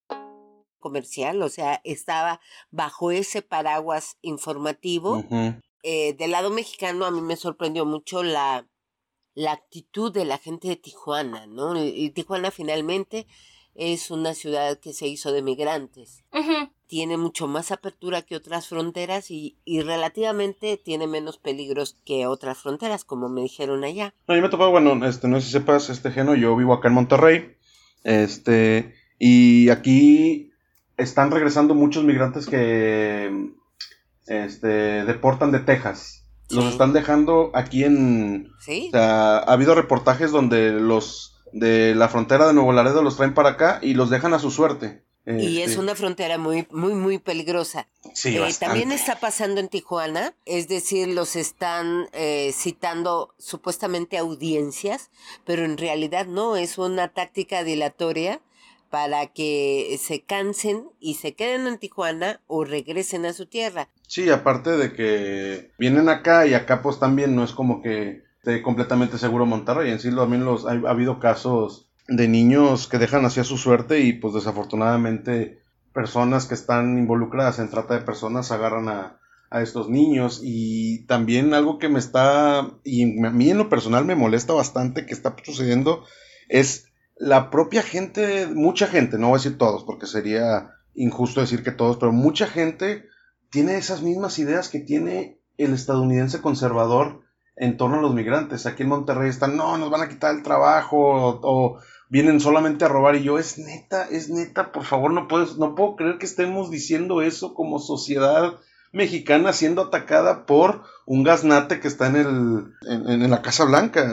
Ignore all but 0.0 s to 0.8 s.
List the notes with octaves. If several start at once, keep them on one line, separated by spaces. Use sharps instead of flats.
G#3 C#4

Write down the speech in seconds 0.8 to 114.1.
comercial, o sea, estaba bajo ese paraguas informativo. Eh, del lado mexicano, a mí me sorprendió mucho la, la actitud de la gente de Tijuana, ¿no? Y Tijuana finalmente es una ciudad que se hizo de migrantes tiene mucho más apertura que otras fronteras y, relativamente tiene menos peligros que otras fronteras, como me dijeron allá. No, yo me bueno, este, no sé si sepas, este Geno, yo vivo acá en Monterrey, este, y aquí están regresando muchos migrantes que, este, deportan de Texas. Los están dejando aquí en... Sí. O sea, ha habido reportajes donde los de la frontera de Nuevo Laredo los traen para acá y los dejan a su suerte. Y es este una frontera muy, muy, muy peligrosa. Sí, eh, también está pasando en Tijuana, es decir, los están eh, citando supuestamente audiencias, pero en realidad no, es una táctica dilatoria para que se cansen y se queden en Tijuana o regresen a su tierra. Sí, aparte de que vienen acá y acá pues también no es como que esté completamente seguro Monterrey, en sí también los, ha habido casos de niños que dejan hacia su suerte y pues desafortunadamente personas que están involucradas en trata de personas agarran a, estos niños y también algo que me está y a mí en lo personal me molesta bastante que está sucediendo es la propia gente, mucha gente, no voy a decir todos porque sería injusto decir que todos, pero mucha gente tiene esas mismas ideas que tiene el estadounidense conservador en torno a los migrantes. Aquí en Monterrey están, no, nos van a quitar el trabajo o vienen solamente a robar y yo es neta, es neta, por favor, no puedes, no puedo creer que estemos diciendo eso como sociedad mexicana siendo atacada por un gaznate que está en el en, la Casa Blanca,